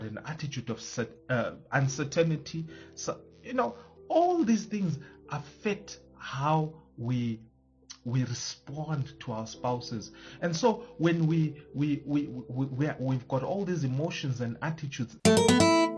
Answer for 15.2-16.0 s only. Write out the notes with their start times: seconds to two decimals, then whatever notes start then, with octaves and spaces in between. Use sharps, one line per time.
15.25 A3
15.37 A#4
15.48 B3
15.60 E4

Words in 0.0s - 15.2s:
an attitude of uh, uncertainty. So, you know, all these things affect how we we respond to our spouses. And so when we we we, we, we we've got all these emotions and attitudes